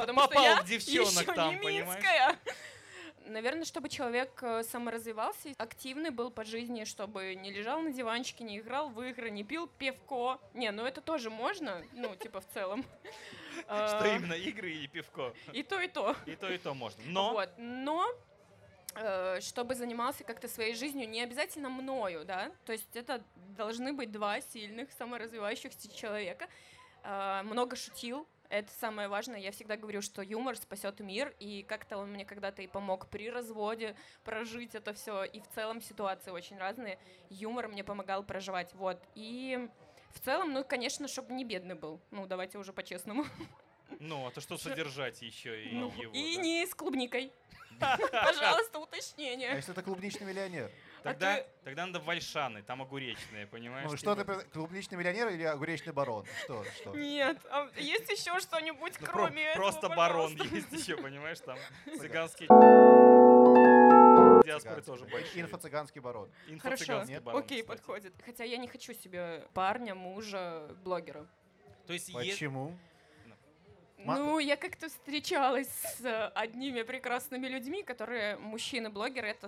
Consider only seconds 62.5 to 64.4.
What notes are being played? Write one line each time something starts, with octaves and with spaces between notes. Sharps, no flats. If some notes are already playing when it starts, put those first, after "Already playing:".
Already playing: B2 A3 C#4 F#5
A5
B5
A5
G#5
A4
F#2 C#3 G#3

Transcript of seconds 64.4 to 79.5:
диаспоры тоже большие. Инфо-цыганский барон. Хорошо, Инфо-цыганский Нет? барон, окей, кстати. подходит. Хотя я не хочу себе парня, мужа, блогера. То есть Почему? Ну, я как-то встречалась с одними прекрасными людьми, которые мужчины-блогеры, это